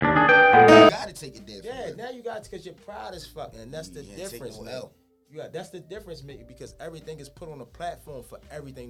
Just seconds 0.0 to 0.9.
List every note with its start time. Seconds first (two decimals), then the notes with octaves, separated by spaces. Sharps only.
0.02 D#2 D4
0.16 D4 G#4
0.29 B4 G5
0.53 A#2 G#3 B3 A4 F#5
0.68 D#4 E4